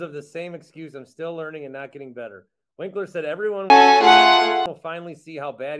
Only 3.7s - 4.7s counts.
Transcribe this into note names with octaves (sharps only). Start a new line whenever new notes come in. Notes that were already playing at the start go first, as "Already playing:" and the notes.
Already playing: C#4 F#4 A4 G#5
A3 F4 G#4 F#5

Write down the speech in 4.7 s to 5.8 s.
will finally see how bad